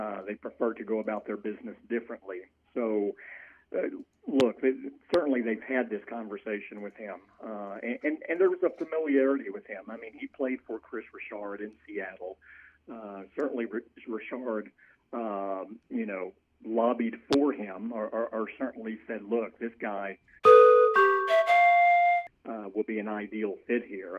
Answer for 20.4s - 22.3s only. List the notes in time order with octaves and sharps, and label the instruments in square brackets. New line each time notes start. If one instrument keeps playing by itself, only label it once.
[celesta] A4 D#6 [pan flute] B4
[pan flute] G4 [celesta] C#6 G6
[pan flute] E5
F5